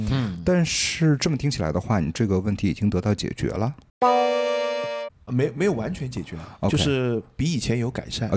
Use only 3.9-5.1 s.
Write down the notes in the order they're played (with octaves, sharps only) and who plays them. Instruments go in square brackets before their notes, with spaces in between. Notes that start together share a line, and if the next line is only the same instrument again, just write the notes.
[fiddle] A#3 D5 [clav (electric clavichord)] B3